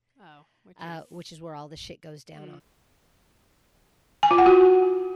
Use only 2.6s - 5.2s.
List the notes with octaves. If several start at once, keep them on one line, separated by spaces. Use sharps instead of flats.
G#5
F4
F#5
F#4